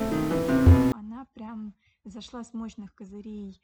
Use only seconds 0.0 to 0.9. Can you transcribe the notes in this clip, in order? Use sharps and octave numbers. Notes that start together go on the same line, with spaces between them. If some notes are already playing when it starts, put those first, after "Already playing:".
Already playing: A3 C4
D#3
E3
C3
F2 B2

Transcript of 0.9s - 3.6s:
она прям зашла с мощных козырей,